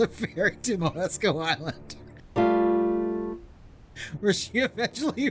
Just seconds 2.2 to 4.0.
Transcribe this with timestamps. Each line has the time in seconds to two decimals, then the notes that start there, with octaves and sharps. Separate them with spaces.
2.36 G3 A3 F4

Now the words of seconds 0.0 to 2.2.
the ferry to Moesko Island,